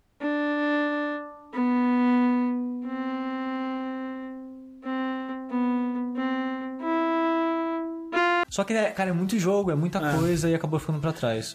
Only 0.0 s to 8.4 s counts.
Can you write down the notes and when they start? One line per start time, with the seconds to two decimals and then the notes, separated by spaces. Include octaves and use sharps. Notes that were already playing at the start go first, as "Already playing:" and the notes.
0.21 D4
1.54 B3
2.85 C4
4.84 C4
5.50 B3
6.16 C4
6.82 E4
8.13 F4